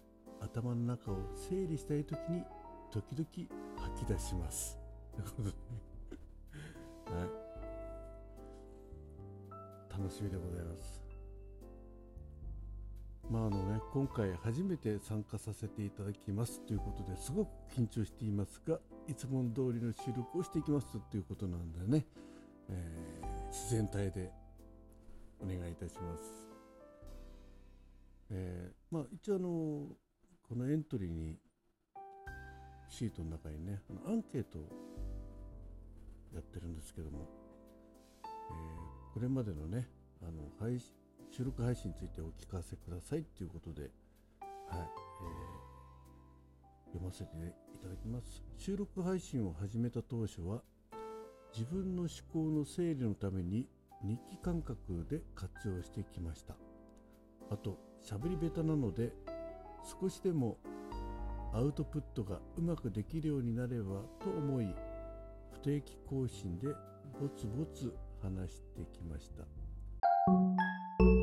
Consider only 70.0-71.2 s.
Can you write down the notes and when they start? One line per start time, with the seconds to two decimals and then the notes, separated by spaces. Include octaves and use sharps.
70.03 F5 G5
70.27 F#3
70.58 A5 G#6
71.00 B1 F#3 A4 E7